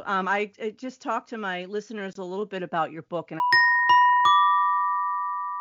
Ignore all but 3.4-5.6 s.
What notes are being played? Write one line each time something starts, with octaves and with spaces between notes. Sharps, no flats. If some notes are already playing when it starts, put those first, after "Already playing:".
Already playing: B5
A#6
B5
D6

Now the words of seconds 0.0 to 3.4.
Um, I, I just talked to my listeners a little bit about your book, and